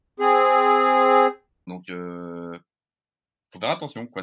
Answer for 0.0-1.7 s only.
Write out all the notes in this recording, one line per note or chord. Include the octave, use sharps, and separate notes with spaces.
C4 G#4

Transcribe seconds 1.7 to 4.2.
Donc, euh, faut faire attention, quoi.